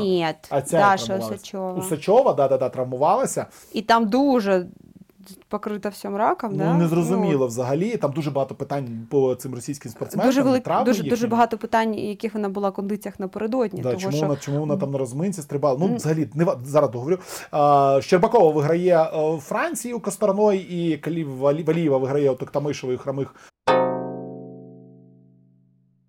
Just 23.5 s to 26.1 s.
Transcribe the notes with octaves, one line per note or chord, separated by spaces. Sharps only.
C3 F#3 D#4 A4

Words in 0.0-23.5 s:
ні, А ця Даша. Усачова. Усачова, да, да, да, травмувалася. І там дуже покрита всім раком, Ну, да? не зрозуміло взагалі. Там дуже багато питань по цим російським Ну, спортсменам. Дуже, велик, травми дуже, їхні. дуже багато питань, яких вона була в кондиціях напередодні. Да, того, чому, що... вона, чому вона там на розминці стрибала? Ну, взагалі, не зараз договорю. А, Щербакова виграє е, Францію Косторной і Калів Валі- Валієва виграє у Токтамишевої хромих